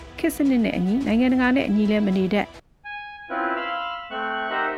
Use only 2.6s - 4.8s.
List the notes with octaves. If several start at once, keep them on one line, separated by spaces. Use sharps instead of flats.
G#5
C4 C#4 E4 F4 B4
F5 B5 C6 E6 F6
A3 C4 C#6 F#6
D#4 G4 A#4 C5 E5 F#5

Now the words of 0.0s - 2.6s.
ခစ်စနစ်နဲ့အညီနိုင်ငံတကာနဲ့အညီလည်းမနေတဲ့